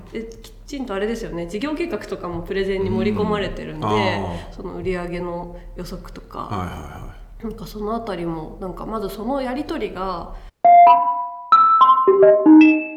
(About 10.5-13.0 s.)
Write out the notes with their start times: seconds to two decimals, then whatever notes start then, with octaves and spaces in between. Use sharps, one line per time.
10.65 F5
10.87 B5
11.52 E6
11.81 C6
12.07 G4
12.22 D#5
12.46 D#4
12.61 E7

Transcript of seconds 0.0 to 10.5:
できちんとあれですよね事業計画とかもプレゼンに盛り込まれてるんで、その売り上げの予測とか、はいはいはなんかそのあたりもなんかまずそのやり取りが